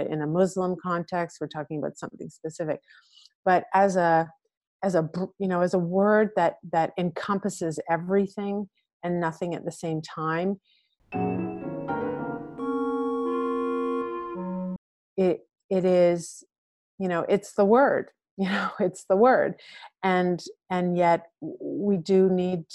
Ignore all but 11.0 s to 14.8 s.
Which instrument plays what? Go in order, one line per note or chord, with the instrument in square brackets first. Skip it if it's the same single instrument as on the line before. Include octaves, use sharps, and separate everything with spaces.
[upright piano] F#2 A#2 F#3 G#4 F#5 E7
E4
D#3 F3 C#4
G1 D2 A#4 G5 A#5 F6
D3 B4
C#3 E3 A#3
[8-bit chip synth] C4 A#4 C#6 [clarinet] C#4
[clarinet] F4
F#3